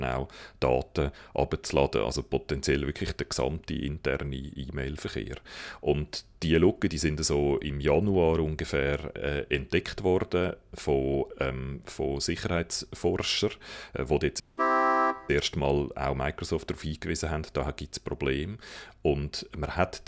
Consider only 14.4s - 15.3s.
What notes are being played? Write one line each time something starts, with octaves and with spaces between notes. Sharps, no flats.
C4 E4 G4